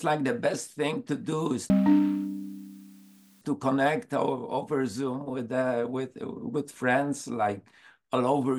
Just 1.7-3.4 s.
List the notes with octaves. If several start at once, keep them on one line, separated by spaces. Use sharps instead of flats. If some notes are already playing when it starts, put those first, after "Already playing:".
Already playing: G3 C4
D4